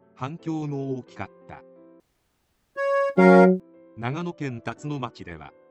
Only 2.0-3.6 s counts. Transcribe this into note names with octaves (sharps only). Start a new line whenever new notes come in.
C#5
F#3 C#4 A#4 F5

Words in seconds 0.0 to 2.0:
反響も大きかった。